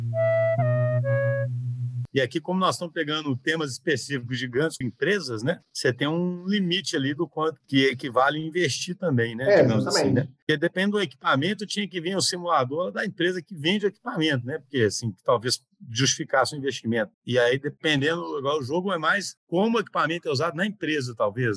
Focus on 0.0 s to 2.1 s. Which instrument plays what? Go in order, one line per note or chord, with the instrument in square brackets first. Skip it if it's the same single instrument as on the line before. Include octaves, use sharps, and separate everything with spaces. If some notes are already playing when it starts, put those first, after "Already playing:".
Already playing: [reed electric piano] A#2
[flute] E5
[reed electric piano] B2 [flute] D#5 F5
[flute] C#5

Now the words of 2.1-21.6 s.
E aqui, como nós estamos pegando temas específicos gigantes, empresas, né? Você tem um limite ali do quanto que equivale investir também, né? É, exatamente. Assim, né? Porque depende do equipamento, tinha que vir o simulador da empresa que vende o equipamento, né? Porque, assim, talvez justificasse o investimento. E aí, dependendo, o jogo é mais como o equipamento é usado na empresa, talvez,